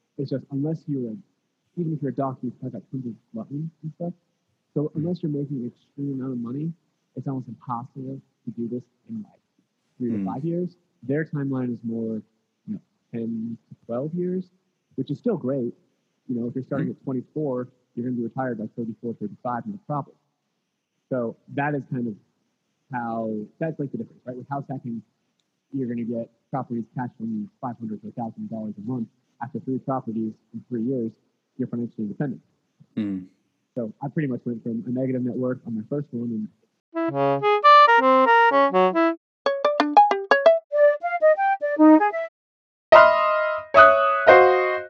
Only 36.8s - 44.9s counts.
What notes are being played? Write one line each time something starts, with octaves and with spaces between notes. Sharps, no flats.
E4
C#3
G#4
D5
A#4
C4
A#4
C#4
F#3
E4
C#5
D5
D4
G#5
G4
C#5
E5
D5
F5
D#5
G5
D5
D#4
G#4
E5
D#5 E5 B5 C6 F6
C#5 E5 D#6 F#6
F#4 C5 D#5 F5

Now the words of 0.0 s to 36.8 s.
It's just unless you're a, even if you're a doctor, you've got tons of and stuff. So unless you're making an extreme amount of money, it's almost impossible to do this in like three mm. to hmm. five years. Their timeline is more, you know, 10 to 12 years, which is still great. You know, if you're starting mm. at 24, you're going to be retired by 34, 35, no problem. So that is kind of how that's like the difference, right? With house hacking, you're going to get properties cash from you 500 to 1000 dollars a month. After three properties in three years, you're financially independent. Mm. So I pretty much went from a negative net worth on my first one, and